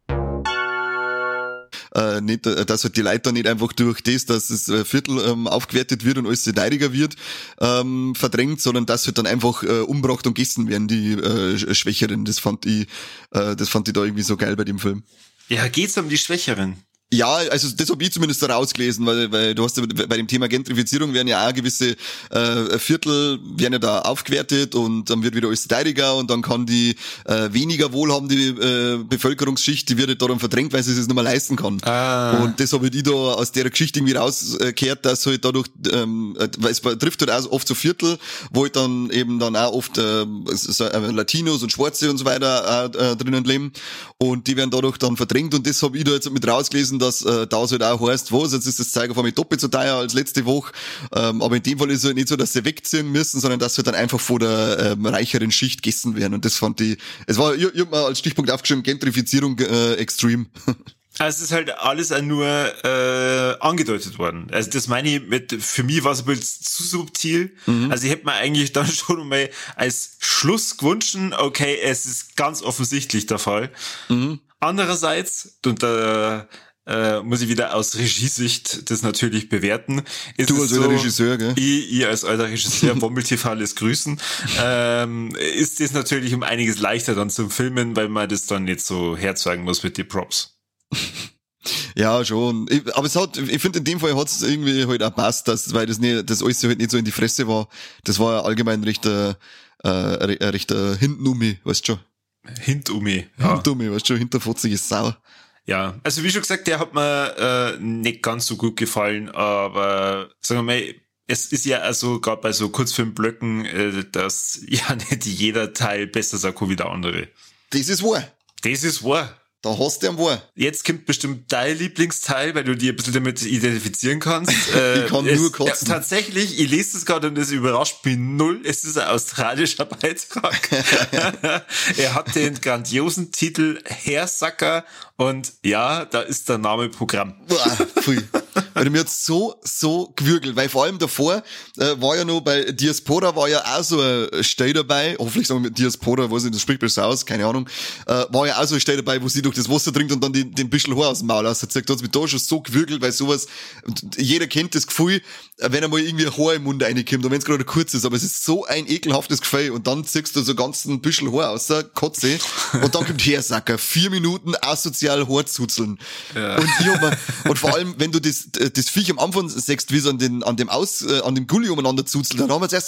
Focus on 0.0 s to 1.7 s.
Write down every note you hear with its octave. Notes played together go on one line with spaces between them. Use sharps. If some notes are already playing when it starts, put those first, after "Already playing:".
C#2 A#2
B2 A5 C#6 F6 F#6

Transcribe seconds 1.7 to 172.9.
Äh, nicht, äh, dass halt die Leute nicht einfach durch das, dass das Viertel ähm, aufgewertet wird und alles neidiger wird, ähm, verdrängt, sondern dass halt dann einfach äh, umbracht und gegessen werden, die äh, Schwächeren. Das fand ich, äh, das fand ich da irgendwie so geil bei dem Film. Ja, geht's um die Schwächeren? Ja, also das habe ich zumindest da rausgelesen, weil, weil du hast ja bei dem Thema Gentrifizierung werden ja auch gewisse äh, Viertel werden ja da aufgewertet und dann wird wieder alles teiliger und dann kann die äh, weniger wohlhabende äh, Bevölkerungsschicht, die wird halt darum verdrängt, weil sie es nicht mehr leisten kann. Ah. Und das habe ich da aus der Geschichte irgendwie rausgekehrt, dass halt dadurch, ähm, weil es trifft halt auch oft so Viertel, wo halt dann eben dann auch oft äh, Latinos und Schwarze und so weiter äh, drinnen leben und die werden dadurch dann verdrängt und das habe ich da jetzt mit rausgelesen, dass äh, da halt auch heißt, was, jetzt ist das Zeiger von mir doppelt so teuer als letzte Woche. Ähm, aber in dem Fall ist es halt nicht so, dass sie wegziehen müssen, sondern dass sie dann einfach vor der ähm, reicheren Schicht gegessen werden. Und das fand ich, es war, ich, ich hab mal als Stichpunkt aufgeschrieben, Gentrifizierung äh, extrem. Also es ist halt alles nur äh, angedeutet worden. Also das meine ich mit, für mich war es ein bisschen zu subtil. Mhm. Also ich hätte mir eigentlich dann schon mal als Schluss gewünscht, okay, es ist ganz offensichtlich der Fall. Mhm. Andererseits, und da äh, muss ich wieder aus Regiesicht das natürlich bewerten. Ist du als so, alter Regisseur, gell? Ich, ich als alter Regisseur, Bommel TV alles grüßen. Ähm, ist das natürlich um einiges leichter dann zum Filmen, weil man das dann nicht so herzeigen muss mit den Props. Ja, schon. Ich, aber es hat, ich finde in dem Fall hat es irgendwie halt auch passt, dass, weil das nicht, das alles halt nicht so in die Fresse war. Das war ja allgemein recht, äh, äh, recht äh, Hintenumi, weißt du schon. Hintumi. Ja. Hintumi, weißt du schon, hinterfotzige Sau. Ja, also wie schon gesagt, der hat mir äh, nicht ganz so gut gefallen, aber sagen wir mal, es ist ja also gerade bei so Kurzfilmblöcken, äh, dass ja nicht jeder Teil besser sagt wie der andere. Das ist wahr. Das ist wahr. Da hast du einen wahr. Jetzt kommt bestimmt dein Lieblingsteil, weil du dir ein bisschen damit identifizieren kannst. ich kann es, nur kotzen. Ja, tatsächlich, ich lese das gerade und es überrascht mich null. Es ist ein australischer Beitrag. er hat den grandiosen Titel Hersacker und ja, da ist der Name Programm. Pfui. Weil mir jetzt so, so gewürgelt, weil vor allem davor äh, war ja noch bei Diaspora war ja auch so ein Stell dabei, hoffentlich sagen wir mit Diaspora, wo sie das spricht besser aus, keine Ahnung, äh, war ja auch so ein Stell dabei, wo sie durch das Wasser trinkt und dann die, den Büschel Haar aus dem Maul auszieht. Da hat's mich da schon so gewürgelt, weil sowas, jeder kennt das Gefühl, wenn einmal irgendwie ein Haar im Mund reinkommt und wenn es gerade kurz ist, aber es ist so ein ekelhaftes Gefühl und dann ziehst du so ganzen Büschel Haar aus der Kotze und dann kommt Hersacker, vier Minuten asozial Haar zuzeln. Ja. Und, ich und vor allem, wenn du das, das Viech am Anfang siehst, wie es an, den, an dem Aus, äh, an dem Gulli umeinander zuzelt, dann haben wir zuerst